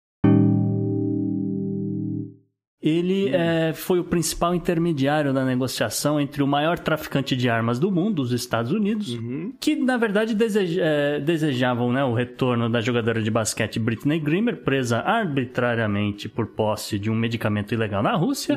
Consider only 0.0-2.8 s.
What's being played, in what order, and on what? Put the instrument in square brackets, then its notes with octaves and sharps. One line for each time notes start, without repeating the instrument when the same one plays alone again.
[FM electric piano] A2 D#3 G3 C#4 D#4 G4